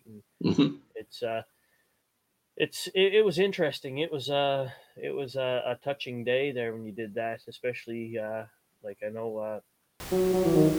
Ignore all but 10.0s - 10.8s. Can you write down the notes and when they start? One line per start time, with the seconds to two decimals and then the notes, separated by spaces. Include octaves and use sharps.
10.12 F#3
10.33 F#3
10.45 E3
10.56 D#3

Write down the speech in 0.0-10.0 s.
And Mhm. it's uh, it's it, it was interesting. It was uh, it was a, a touching day there when you did that, especially uh, like I know uh,